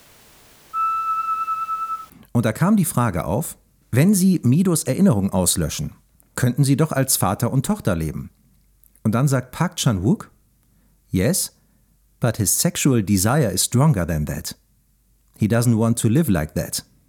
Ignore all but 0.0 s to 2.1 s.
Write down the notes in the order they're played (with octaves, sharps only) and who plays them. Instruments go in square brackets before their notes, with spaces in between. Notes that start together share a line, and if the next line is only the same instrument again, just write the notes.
[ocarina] E6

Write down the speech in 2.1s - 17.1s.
Und da kam die Frage auf, wenn Sie Midos Erinnerung auslöschen, könnten Sie doch als Vater und Tochter leben. Und dann sagt Park Chan-wook, yes, but his sexual desire is stronger than that. He doesn't want to live like that.